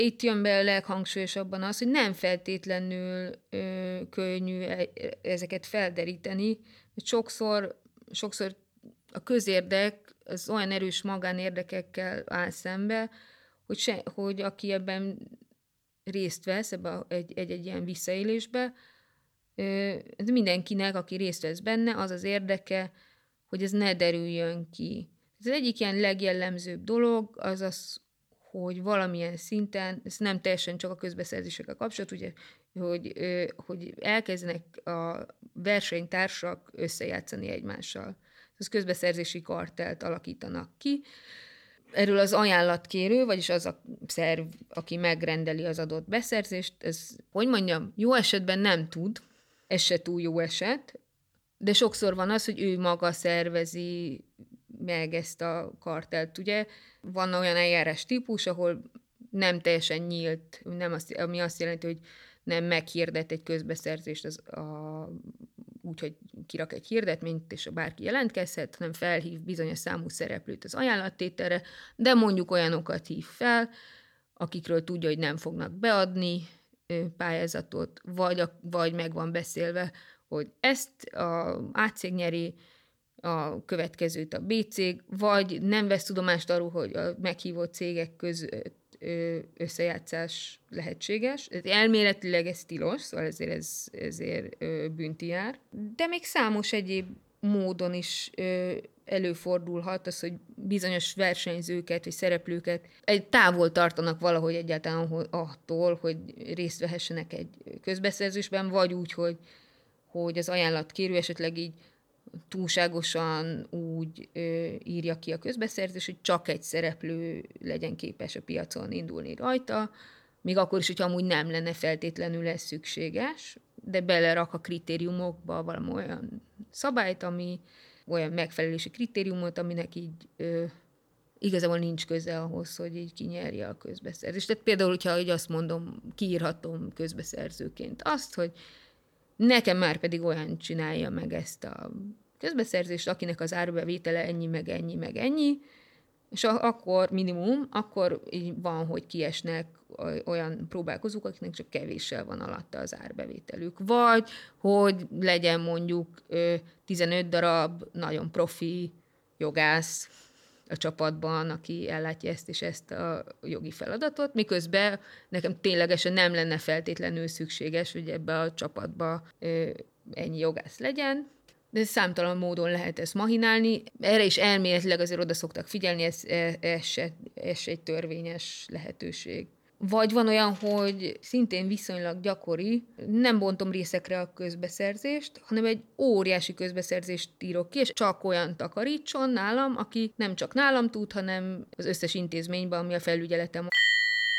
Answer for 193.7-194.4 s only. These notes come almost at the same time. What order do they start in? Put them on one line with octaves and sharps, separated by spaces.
B6 G7 A#6